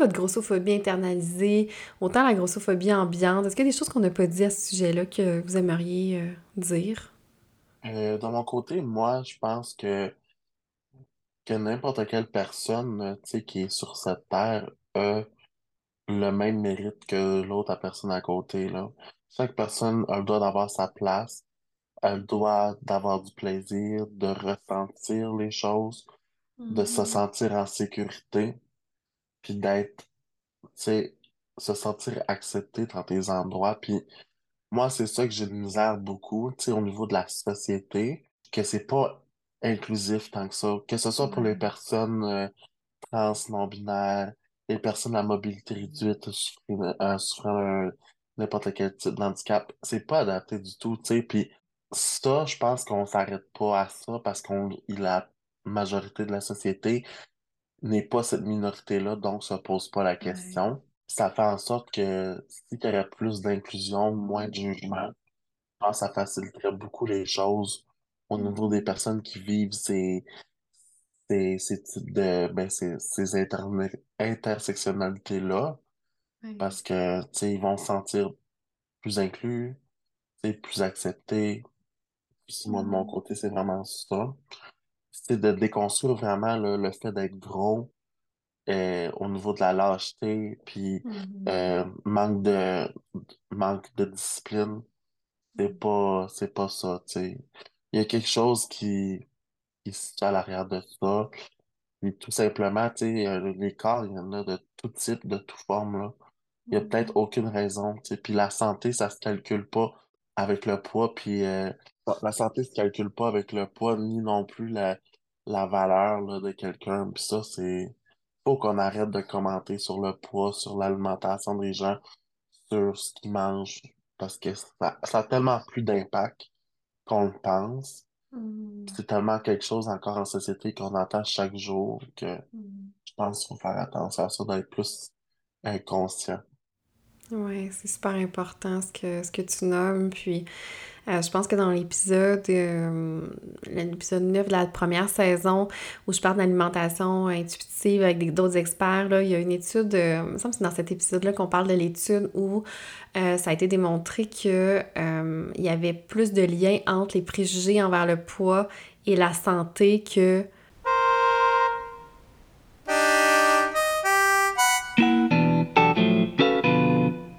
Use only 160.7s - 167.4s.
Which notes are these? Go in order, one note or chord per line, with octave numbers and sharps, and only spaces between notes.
A#4 C5 C6
D4 D#4 G4
D#5
G4
F#5 B5
A#3 E4 F#5
E2 B2 E3 D4
B1 E2 D4 F#4 G4 A4
A2 F3 F#3 A3
C#4 F#4 A4 B4 F5
F2 B2 D3 F4 B4